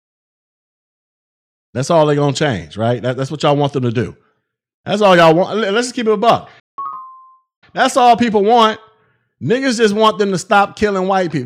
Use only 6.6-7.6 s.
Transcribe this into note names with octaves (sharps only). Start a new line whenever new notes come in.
C#6
D#6
C6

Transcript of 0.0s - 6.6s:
That's all they're going to change, right? That, that's what y'all want them to do. That's all y'all want. Let's just keep it a buck.